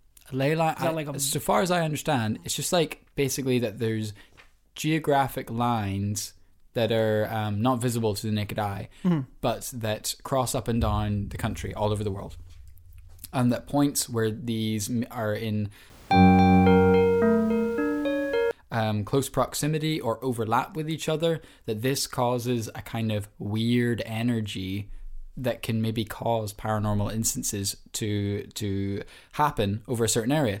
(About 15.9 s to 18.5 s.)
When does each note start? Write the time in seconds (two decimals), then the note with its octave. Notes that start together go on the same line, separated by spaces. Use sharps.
16.11 F#2 G5
16.39 G5
16.66 A#4
16.94 A#4
17.22 A3
17.50 A#4
17.78 D4
18.05 C#5
18.33 A#4